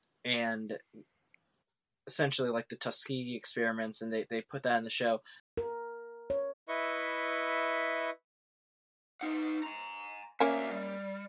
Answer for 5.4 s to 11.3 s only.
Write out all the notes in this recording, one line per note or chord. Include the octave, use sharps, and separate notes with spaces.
A#4
C#5
E4 B4 D#5 E5 C#6
D#4 F#5
G#5 A#5
D2 A#3 C#4 E5
G3